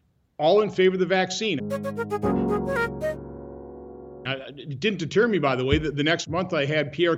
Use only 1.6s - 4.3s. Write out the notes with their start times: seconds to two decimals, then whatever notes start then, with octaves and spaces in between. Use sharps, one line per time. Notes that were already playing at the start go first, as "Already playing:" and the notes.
Already playing: G#2 D#3 G#3
1.70 C#5
1.84 C#5
1.97 A#4
2.10 G#4
2.22 C#2 C#3 F#3 A#3 G#4
2.49 G#4
2.66 C#5
2.76 A#4
3.02 D#5